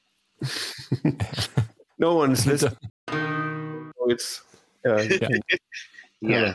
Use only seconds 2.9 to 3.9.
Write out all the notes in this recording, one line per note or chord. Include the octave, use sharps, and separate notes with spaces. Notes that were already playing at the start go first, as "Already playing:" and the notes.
B2 D#3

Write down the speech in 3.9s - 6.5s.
it's uh, Yeah. Yeah. Yeah.